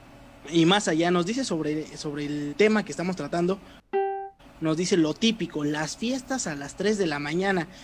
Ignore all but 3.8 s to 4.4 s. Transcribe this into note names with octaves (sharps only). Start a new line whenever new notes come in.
G4